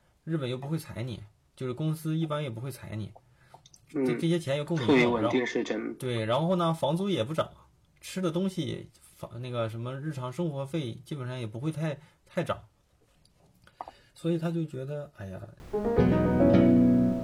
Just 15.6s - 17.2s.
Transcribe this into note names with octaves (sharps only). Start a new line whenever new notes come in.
G#3
A#3
E2 B2 F#3 G#3 B3
B3 D#4
B3 D#4
C#4 E4
B2 F#3 B3 C#4 E4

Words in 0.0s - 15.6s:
日本又不会裁你，就是公司一般也不会裁你，这嗯这，些钱又够你用，然后特别稳定是真。对，然后呢，房租也不涨，吃的东西房那个什么日常生活费基本上也不会太太涨，所以他就觉得，哎呀，